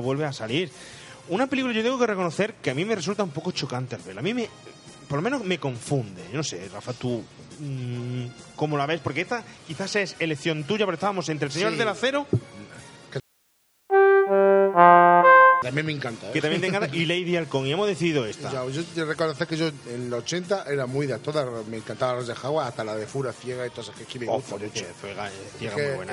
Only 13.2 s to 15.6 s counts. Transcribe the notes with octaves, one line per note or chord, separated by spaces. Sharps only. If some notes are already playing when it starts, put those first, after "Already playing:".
G4
G3
F3
C5